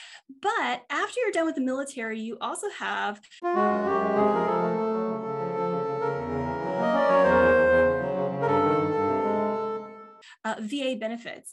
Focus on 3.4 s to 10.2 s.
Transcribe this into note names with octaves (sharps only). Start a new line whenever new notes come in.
F4
G#3 F#4
F#2
F#2 G4
G#3
C3 G#4
F3 A#4
F3 A4
A3
A3
F#3
C#3
C#3
F3
F3
C#3
C#3
C#3 A#4
E2
C#3
E3
F#3
A#3 D#5
C#4 D5
F#3 C#5
E2 C5
E2
E2
E2
C#3
F#3
C#3
C#3
A#4
G2 A4
D#3
G2
G2
C3
G#3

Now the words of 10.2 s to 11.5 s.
uh, VA benefits.